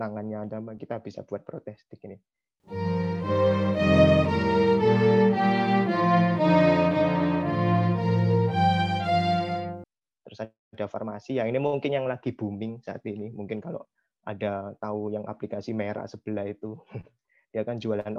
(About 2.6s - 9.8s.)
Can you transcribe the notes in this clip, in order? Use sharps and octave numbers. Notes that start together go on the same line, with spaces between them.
G2 F3 A#4
G2 D#3 G3 C5
F2 C3 D#3 G3 D#5
A2 G3 A#4
A#2 G3 A4
A#2 G3 G4
A2 F3 F4
F2 D3 F3 D#4
F2 D3 F3 D#4
A2 F3 F4
A2 F3 A#4
G2 F3 G5
G2 F3 F5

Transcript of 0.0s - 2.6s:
tangannya ada, kita bisa buat prostetik ini.